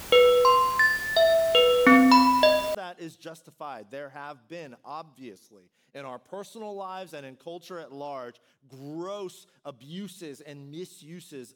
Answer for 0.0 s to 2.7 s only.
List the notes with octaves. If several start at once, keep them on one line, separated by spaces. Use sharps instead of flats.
B4
C6
A6
E5
B4
C4
B5
D#5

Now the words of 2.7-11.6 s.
that is justified. There have been, obviously, in our personal lives and in culture at large, gross abuses and misuses